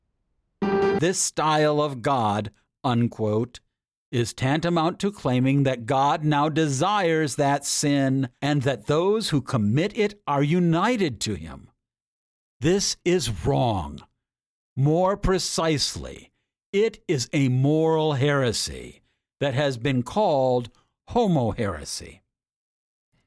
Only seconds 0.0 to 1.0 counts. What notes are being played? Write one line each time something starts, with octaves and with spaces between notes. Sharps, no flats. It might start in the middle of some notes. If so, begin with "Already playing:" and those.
G3 G4
G3 G4
G3 G4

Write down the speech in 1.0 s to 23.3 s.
this style of God, unquote, is tantamount to claiming that God now desires that sin and that those who commit it are united to him. This is wrong. More precisely, it is a moral heresy that has been called homo heresy.